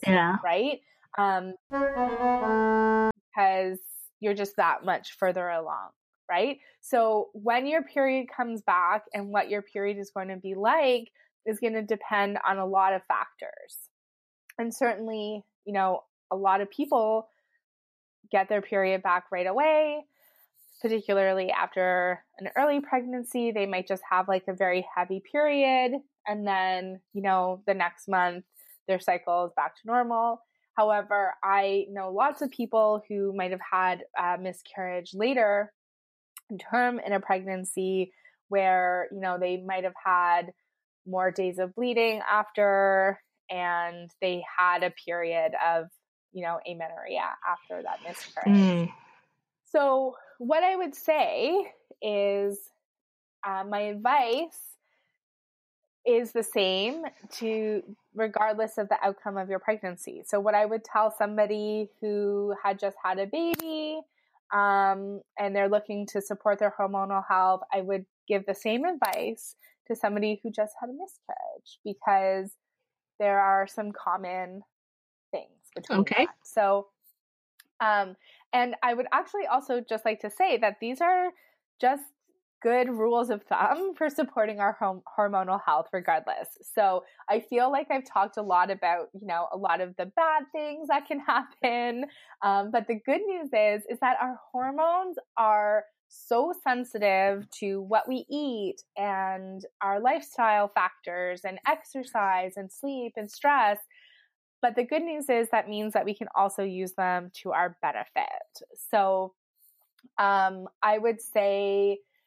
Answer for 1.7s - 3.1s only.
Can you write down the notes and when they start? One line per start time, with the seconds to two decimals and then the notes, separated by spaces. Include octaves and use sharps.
1.72 C#4
1.96 B3
2.06 A#3
2.19 B3
2.41 A3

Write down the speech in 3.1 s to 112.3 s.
because you're just that much further along. Right. So when your period comes back and what your period is going to be like is going to depend on a lot of factors. And certainly, you know, a lot of people get their period back right away particularly after an early pregnancy, they might just have like a very heavy period. And then, you know, the next month, their cycle is back to normal. However, I know lots of people who might have had a miscarriage later in term in a pregnancy where, you know, they might have had more days of bleeding after and they had a period of, you know, amenorrhea after that miscarriage. Mm. So, what I would say is uh, my advice is the same to regardless of the outcome of your pregnancy. So, what I would tell somebody who had just had a baby um, and they're looking to support their hormonal health, I would give the same advice to somebody who just had a miscarriage because there are some common things between okay. That. So, um, and I would actually also just like to say that these are just good rules of thumb for supporting our home, hormonal health regardless. So I feel like I've talked a lot about, you know, a lot of the bad things that can happen. Um, but the good news is, is that our hormones are so sensitive to what we eat and our lifestyle factors and exercise and sleep and stress but the good news is that means that we can also use them to our benefit. So um, I would say